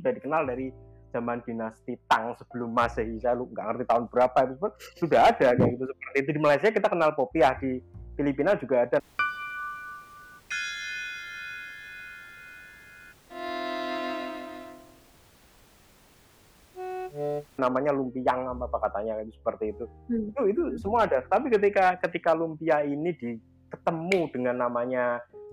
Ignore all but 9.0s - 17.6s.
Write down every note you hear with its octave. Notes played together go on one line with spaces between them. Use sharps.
D6 F#6 D7
F6 F#6 G#6 A6 C7 D#7
C4 D#4 F4 E5
F#4
D3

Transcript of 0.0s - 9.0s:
sudah dikenal dari zaman dinasti Tang sebelum Masehi. Saya lu nggak ngerti tahun berapa itu sudah ada kayak gitu seperti itu. Di Malaysia kita kenal popiah di Filipina juga ada